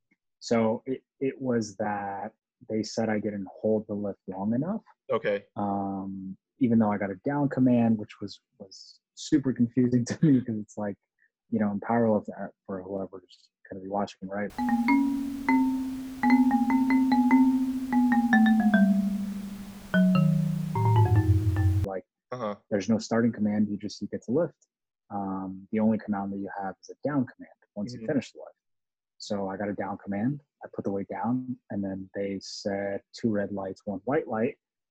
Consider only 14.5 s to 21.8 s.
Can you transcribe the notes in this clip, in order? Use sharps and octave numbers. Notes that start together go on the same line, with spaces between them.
B3
A#3
C#4
C4
B3
C4
A#3
C4
C4
B3
C4
B3
A#3
A3
A3
G#3
G3
F#3
D#3
A2
A2
G#2
F2
F#2
F#2